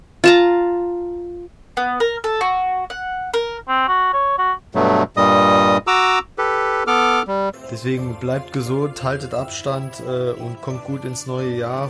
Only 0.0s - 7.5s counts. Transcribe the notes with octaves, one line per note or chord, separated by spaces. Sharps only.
F4 A5 A#5
B3
A#4
A4
F#4
F#5
A#4
C4
F#4
C#5
F#4
G2 B2 F#3 A3
G2 A#2 G3 D#5 D#6
F#4 A#5 D6 E6
G4 A4 B4
B3 A4 D6 F6
G3